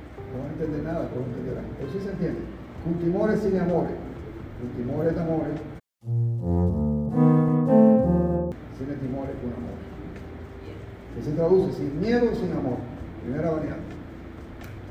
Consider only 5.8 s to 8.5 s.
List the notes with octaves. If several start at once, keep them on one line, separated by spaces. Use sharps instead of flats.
A#2
F2
D2
D#3 B3
A3 C4
D#2 F3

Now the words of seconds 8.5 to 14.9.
sin timores con amor. Que se traduce sin miedo sin amor. Primera variante.